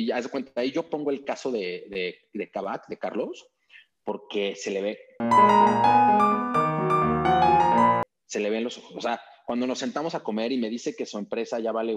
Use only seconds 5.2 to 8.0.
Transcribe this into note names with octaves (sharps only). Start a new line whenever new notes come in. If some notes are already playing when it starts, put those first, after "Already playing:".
Already playing: A#2
B5
G#3
A#5
A#2
A#5
B3 G#5
G#3
D6
B3
D#3 D6
F#3
D6
D#2
F3 F#5
G#5
F3
A#5
A#2
B5